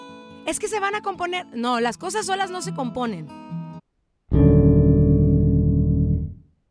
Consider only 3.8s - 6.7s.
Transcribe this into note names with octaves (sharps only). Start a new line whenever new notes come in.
D#1 F#2 D3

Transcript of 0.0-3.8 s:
Es que se van a componer. No, las cosas solas no se componen.